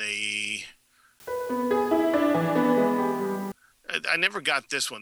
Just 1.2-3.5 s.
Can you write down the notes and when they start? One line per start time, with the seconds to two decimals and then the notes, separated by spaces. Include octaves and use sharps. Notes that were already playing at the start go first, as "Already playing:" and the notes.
1.27 B4
1.49 B3
1.71 G#4
1.91 E4
2.13 D4
2.34 E3
2.55 B3
2.76 G#3
2.98 G4
3.19 G3